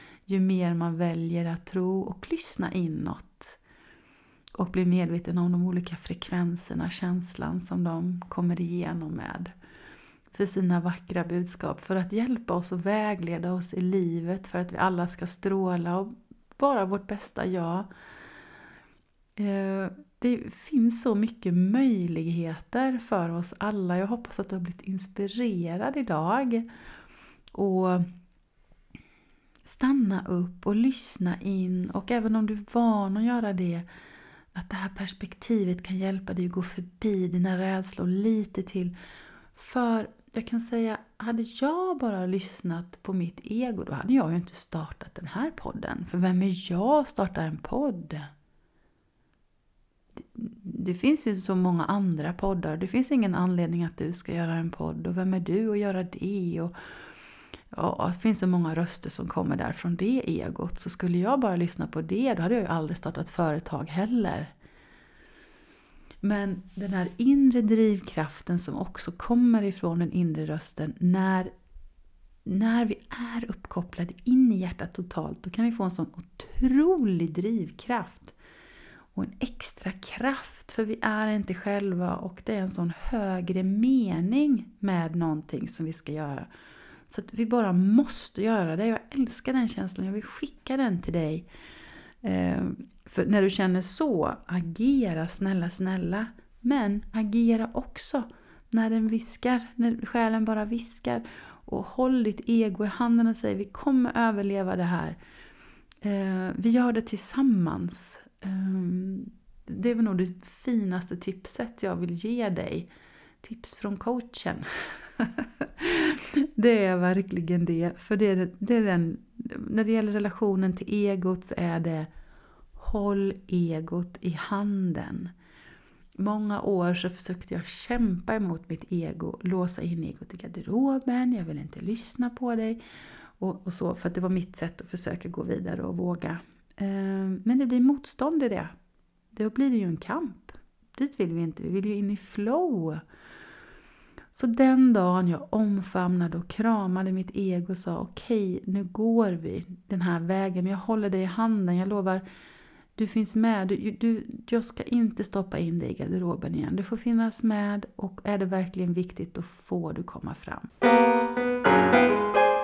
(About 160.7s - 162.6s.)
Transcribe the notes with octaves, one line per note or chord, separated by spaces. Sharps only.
A#3 B3 G4
B3
A#1 F#2 F#3 G#4 F6 F#6
B3 E4 F5 G5
G#3
G#4 C5 D5 G#5